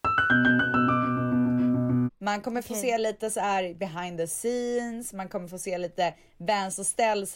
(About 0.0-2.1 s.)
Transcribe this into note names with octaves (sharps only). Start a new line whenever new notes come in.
E6
F#6
B2 G6
B2 G6
B2 F#6
B2 E6
B2 D6
B2
B2
B2
B2
B2
B2
B2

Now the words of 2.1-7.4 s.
Man kommer få Okej. se lite så här behind the scenes, man kommer få se lite Vans och ställs